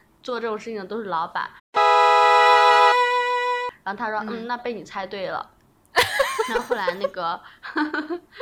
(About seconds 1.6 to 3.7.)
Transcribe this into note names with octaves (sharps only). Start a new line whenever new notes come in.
G#4 B4 E5